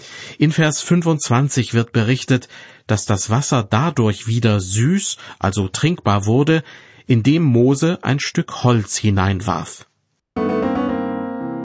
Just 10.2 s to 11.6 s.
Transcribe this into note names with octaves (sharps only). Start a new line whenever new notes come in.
G2 D#3 A3 B3
A3 B3
A#3 C4
B3 C#4
A#3 C4
C3 E3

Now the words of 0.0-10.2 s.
In Vers 25 wird berichtet, dass das Wasser dadurch wieder süß, also trinkbar wurde, indem Mose ein Stück Holz hineinwarf.